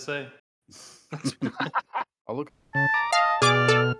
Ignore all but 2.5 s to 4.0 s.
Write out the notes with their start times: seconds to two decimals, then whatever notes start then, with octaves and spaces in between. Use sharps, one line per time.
2.75 C#3 A5
2.94 A#5 D6
3.12 D#5 F5 A5
3.42 B2 G#4 D5 D6 F6
3.68 A4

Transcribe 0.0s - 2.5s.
say. I'll look